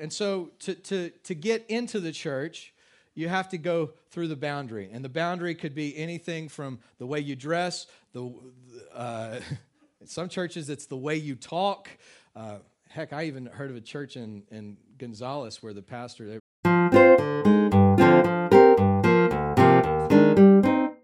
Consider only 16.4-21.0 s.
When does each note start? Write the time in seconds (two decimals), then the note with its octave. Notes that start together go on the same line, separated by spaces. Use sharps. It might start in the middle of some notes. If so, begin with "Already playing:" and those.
16.65 F3
16.92 C4 F4 C5
17.18 D3
17.45 G#3 D#4
17.72 G2
17.98 D3 F3 C4 F4
18.24 F3
18.51 C4 G4 A#4
18.77 G2
19.04 F3 A#3
19.31 D2
19.57 C3 F3 A#3
19.84 D#2
20.10 D#3 G#3 D4
20.37 G3
20.63 C4 D#4